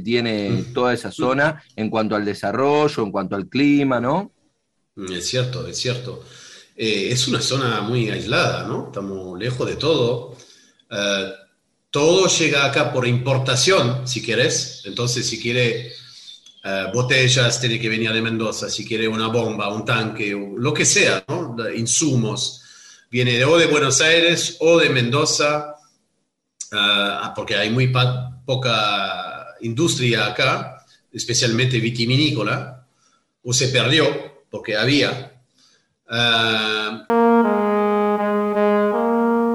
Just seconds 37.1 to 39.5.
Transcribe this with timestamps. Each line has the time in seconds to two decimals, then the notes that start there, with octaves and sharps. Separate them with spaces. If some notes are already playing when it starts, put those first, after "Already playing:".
Already playing: A#3
37.44 G#3
38.18 G#3
38.55 G#3
38.93 A#3